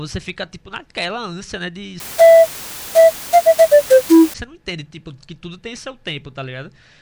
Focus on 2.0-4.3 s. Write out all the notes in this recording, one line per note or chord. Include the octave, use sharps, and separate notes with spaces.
E5
E5
F5
E5
E5
D5
C5
E4